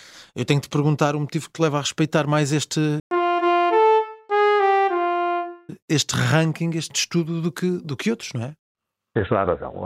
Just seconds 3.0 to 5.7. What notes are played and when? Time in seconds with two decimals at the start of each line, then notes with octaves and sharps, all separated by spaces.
3.11 F4
3.41 F4
3.71 A4
4.31 G#4
4.60 G4
4.90 F4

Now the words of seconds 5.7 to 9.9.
este ranking, este estudo, do que, do que outros, não é? Tens toda a razão.